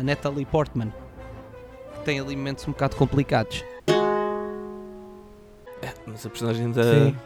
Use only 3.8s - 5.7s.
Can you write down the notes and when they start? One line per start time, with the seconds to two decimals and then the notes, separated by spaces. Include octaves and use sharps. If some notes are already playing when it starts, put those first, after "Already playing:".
3.88 G#3 F#4